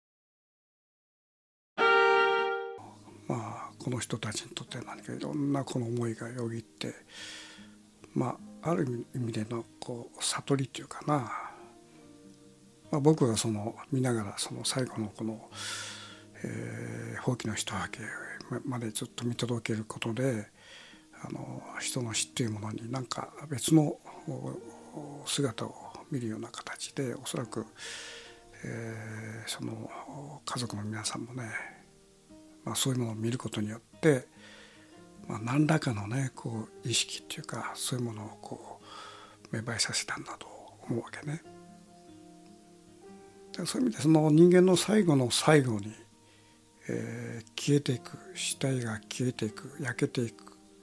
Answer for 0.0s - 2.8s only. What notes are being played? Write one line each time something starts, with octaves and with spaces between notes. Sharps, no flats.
G4 A#4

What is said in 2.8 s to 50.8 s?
まあこの人たちにとって何かいろんなこの思いがよぎってまあある意味でのこう悟りっていうかな、まあ、僕がその見ながらその最後のこの、えー、放棄の一分けまでずっと見届けることであの人の死っていうものになんか別の姿を見るような形でおそらく、えー、その家族の皆さんもね、まあ、そういうものを見ることによって、まあ、何らかのねこう意識っていうかそういうものをこう芽生えさせたんだと思うわけね。そういう意味でその人間の最後の最後に、えー、消えていく死体が消えていく焼けていく